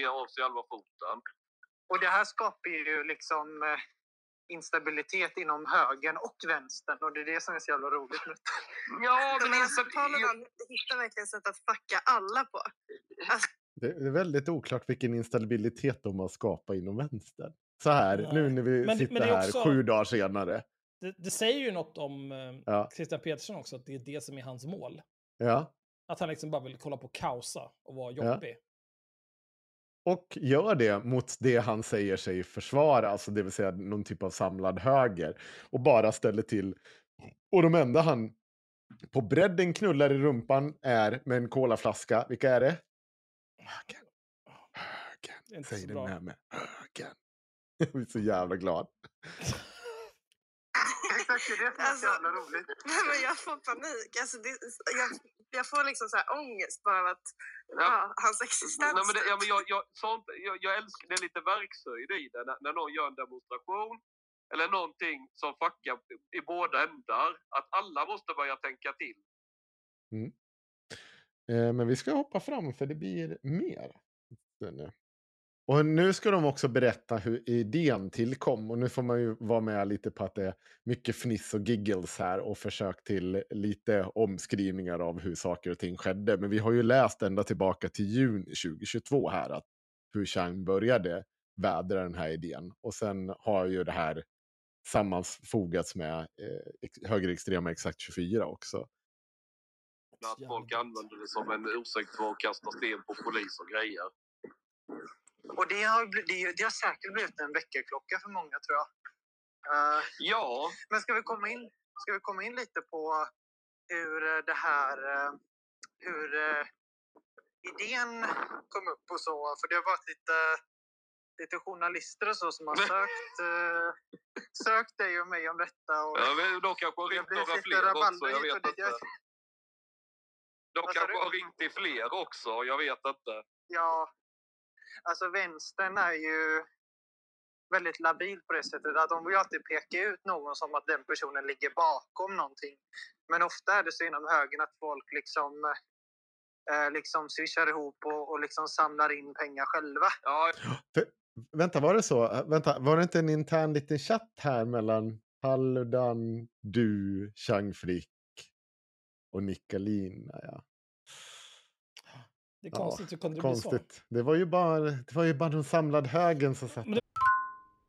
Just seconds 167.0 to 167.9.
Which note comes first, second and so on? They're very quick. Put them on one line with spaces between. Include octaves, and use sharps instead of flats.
E6 C6 F#6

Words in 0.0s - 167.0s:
av sig halva foten. Och det här skapar ju liksom eh, instabilitet inom högern och vänstern och det är det som är så jävla roligt nu. Ja, men alltså, Paludan hittar verkligen sätt att fucka alla på. Alltså, Det är väldigt oklart vilken instabilitet de har skapat inom vänstern. Så här, nu när vi Men- sitter men är här också- sju dagar senare. Det, det säger ju något om eh, Ja. Christian Petersson också, att det är det som är hans mål. Ja. Att han liksom bara vill kolla på kaosa och vara Ja. jobbig. Och gör det mot det han säger sig försvara, alltså det vill säga någon typ av samlad höger. Och bara ställer till. Och de enda han på bredden knullar i rumpan är med en colaflaska. Vilka är det? Är inte Säg det med mig. Högern. Jag blir så jävla glad. Exakt, det är det som är så jävla roligt. nej, men jag får panik. Alltså, det, jag, jag får liksom så här ångest bara av att, ja, hans existens. Nej, men det, ja, men jag, jag, sånt, jag, jag älskar det är lite verkshöjd i det. När, när någon gör en demonstration eller någonting som fuckar i båda ändar. Att alla måste börja tänka till. Mm. Eh, men vi ska hoppa fram för det blir mer. Nu. Och nu ska de också berätta hur idén tillkom. Och nu får man ju vara med lite på att det är mycket fniss och giggles här och försök till lite omskrivningar av hur saker och ting skedde. Men vi har ju läst ända tillbaka till juni 2022 här att hur Chang började vädra den här idén. Och sen har ju det här sammanfogats med eh, högerextrema Exakt 24 också. Att folk använder det som en ursäkt för att kasta sten på polis och grejer. Och det har, det, det har säkert blivit en väckarklocka för många tror jag. Eh, Ja, men ska vi, komma in, ska vi komma in lite på hur eh, det här... eh, Hur idén kom upp och så? För det har varit lite, lite journalister och så som har sökt, sökt dig och mig om detta. Och ja men de kanske har ringt några fler också. Jag vet dit. Jag- inte. De kanske har ringt till fler också. Jag vet inte. Ja, alltså vänstern är ju väldigt labil på det sättet att de vill ju alltid peka ut någon som att den personen ligger bakom någonting. Men ofta är det så inom högern att folk liksom, eh, liksom swishar ihop och, och liksom samlar in pengar själva. Ja, För, vänta, var det så? Vänta, var det inte en intern liten chatt här mellan Paludan, du, Chang Frick och Nicolina? Ja. Det är Ja, konstigt, hur kunde det bli så? Konstigt. Det var ju bara, det var ju bara den samlade högen som satt Men det